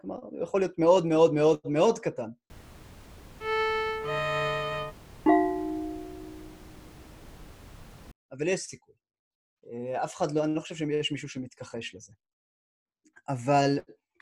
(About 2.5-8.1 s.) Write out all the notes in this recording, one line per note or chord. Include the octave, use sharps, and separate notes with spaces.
A4
D3 D#5
D#4 F#4 F5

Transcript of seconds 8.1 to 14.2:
אבל יש סיכוי. אה, אף אחד לא, אני לא חושב שיש מישהו שמתכחש לזה. אבל